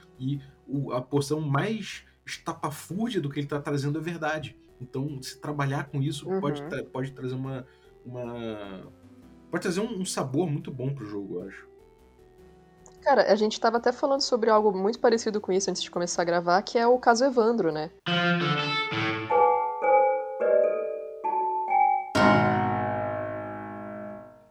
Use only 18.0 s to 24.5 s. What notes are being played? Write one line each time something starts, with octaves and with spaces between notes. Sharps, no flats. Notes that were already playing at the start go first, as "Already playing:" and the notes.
F3
D3
A4
A2
G#4 B4 F#5 G#5 A5
A4 B4 C5 G#5
G4 A#4 B4 D5 D#5
A4
F#4 A5
G5 G#5
G#1 B2 A#4 F#5 C6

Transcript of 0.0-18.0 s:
E o- a porção mais estapafúrdia do que ele tá trazendo é verdade. Então, se trabalhar com isso Uhum. pode, tra- pode trazer uma, uma. Pode trazer um, um sabor muito bom pro jogo, eu acho. Cara, a gente tava até falando sobre algo muito parecido com isso antes de começar a gravar, que é o caso Evandro, né?